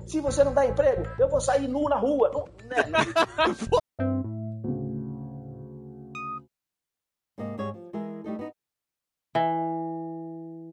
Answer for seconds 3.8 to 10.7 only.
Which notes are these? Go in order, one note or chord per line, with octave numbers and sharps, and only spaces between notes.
G2 C4 E5
A2
D2 C#3
D#6
G#2 C3 A#3 D#5
G#2 G3 G#4 C#5
F3
E3 G#3 G#4 A#4 E5
G3 A3 D#4 A4
B3 D#4
E3